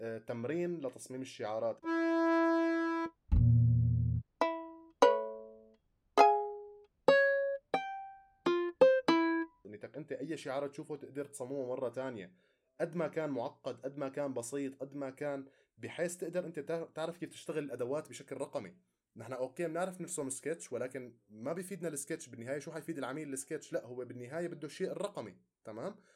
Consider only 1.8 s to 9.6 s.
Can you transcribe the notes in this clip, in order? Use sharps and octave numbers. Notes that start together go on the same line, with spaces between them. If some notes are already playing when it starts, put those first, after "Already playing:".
E4
E2 A#2
E4
A3 B4 C#5
G#4 F5 G#5
C#5
G5
F4
C5
E4